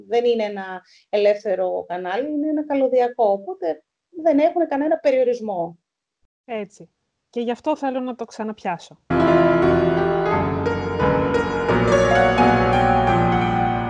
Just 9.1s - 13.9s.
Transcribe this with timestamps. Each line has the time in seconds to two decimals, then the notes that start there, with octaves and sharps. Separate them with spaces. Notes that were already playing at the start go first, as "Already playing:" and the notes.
Already playing: F1 F2 C3 E3 F4
9.20 E4
9.27 F4
9.62 F1 F2 C3 E3 F#4
9.97 G4
10.26 G#4
10.31 F#1 F#2 D3 A4
10.66 A#4
10.99 F#1 F#2 D3 B4
11.34 A#4
11.69 A#1 A#2 F#3 B3 A#4
11.87 D5
11.92 C#5
12.11 F5
12.15 F#5
12.38 A#1 A#2 F#3 B3 G#5
12.73 G5
13.07 C2 A#2 F3 G5
13.32 F#5
13.41 G5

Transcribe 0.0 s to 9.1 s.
Δεν είναι ένα ελεύθερο κανάλι, είναι ένα καλωδιακό, οπότε δεν έχουν κανένα περιορισμό. Έτσι. Και γι' αυτό θέλω να το ξαναπιάσω.